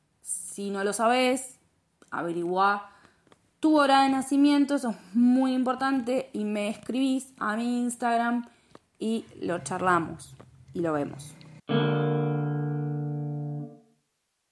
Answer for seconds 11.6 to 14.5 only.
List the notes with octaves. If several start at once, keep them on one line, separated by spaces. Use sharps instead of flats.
D3 A#3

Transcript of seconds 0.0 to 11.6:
Si no lo sabes, averigua tu hora de nacimiento, eso es muy importante, y me escribís a mi Instagram y lo charlamos y lo vemos.